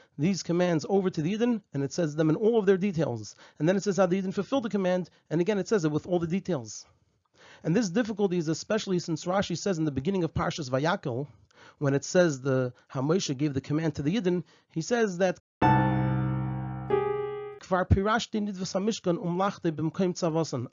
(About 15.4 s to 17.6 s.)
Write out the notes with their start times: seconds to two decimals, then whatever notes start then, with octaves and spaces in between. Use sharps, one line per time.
15.62 C2 G#2 F#5 A5
16.90 G4 G#4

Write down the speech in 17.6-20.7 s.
Kvar Pirashti Nidvas Hamishkan Umlachte.